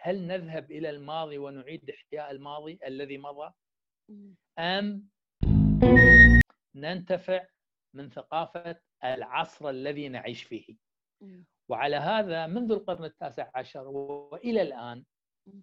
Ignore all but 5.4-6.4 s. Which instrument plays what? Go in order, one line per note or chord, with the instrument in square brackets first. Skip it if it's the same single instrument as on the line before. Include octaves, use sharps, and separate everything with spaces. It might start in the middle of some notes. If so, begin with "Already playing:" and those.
[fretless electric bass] D#1 G#1
A#2 B3
[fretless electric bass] A#1 [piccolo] A#6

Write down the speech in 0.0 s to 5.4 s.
هل نذهب إلى الماضي ونعيد إحياء الماضي الذي مضى؟ أم